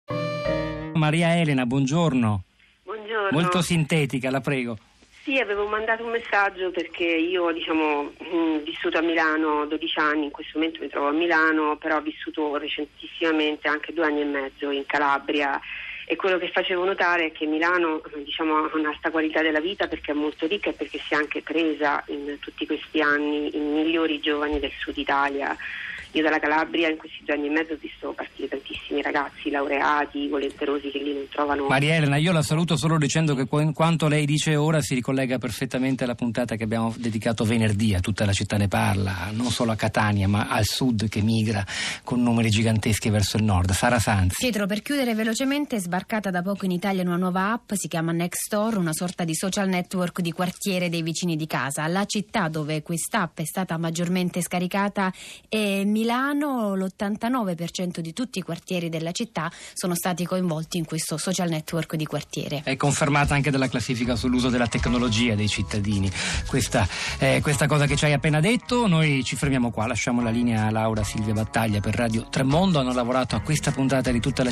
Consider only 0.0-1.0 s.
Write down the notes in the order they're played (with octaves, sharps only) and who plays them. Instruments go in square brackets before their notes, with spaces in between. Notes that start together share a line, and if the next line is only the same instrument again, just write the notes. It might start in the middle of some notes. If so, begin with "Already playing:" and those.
[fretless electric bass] B2 E3 [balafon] D#3 D4 [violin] D5
[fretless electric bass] A#1 [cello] D#3 [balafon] C#5 D#5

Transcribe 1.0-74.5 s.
Maria Elena, buongiorno. Buongiorno. Molto sintetica, la prego. Sì, avevo mandato un messaggio perché io diciamo, ho vissuto a Milano 12 anni, in questo momento mi trovo a Milano, però ho vissuto recentissimamente anche due anni e mezzo in Calabria e quello che facevo notare è che Milano diciamo, ha un'alta qualità della vita perché è molto ricca e perché si è anche presa in tutti questi anni i migliori giovani del sud Italia. Io dalla Calabria in questi due anni e mezzo ho visto partire tantissimi ragazzi laureati, volenterosi che lì non trovano. Maria Elena, io la saluto solo dicendo che quanto lei dice ora si ricollega perfettamente alla puntata che abbiamo dedicato venerdì a tutta la città ne parla, non solo a Catania ma al sud che migra con numeri giganteschi verso il nord. Sara Sanzi. Pietro, per chiudere velocemente, è sbarcata da poco in Italia una nuova app, si chiama Nextdoor, una sorta di social network di quartiere dei vicini di casa. La città dove quest'app è stata maggiormente scaricata è Milano, l'89% di tutti i quartieri della città sono stati coinvolti in questo social network di quartiere. È confermata anche dalla classifica sull'uso della tecnologia dei cittadini. Questa, eh, questa cosa che ci hai appena detto, noi ci fermiamo qua, lasciamo la linea a Laura Silvia Battaglia per Radio Tremondo, hanno lavorato a questa puntata di tutta la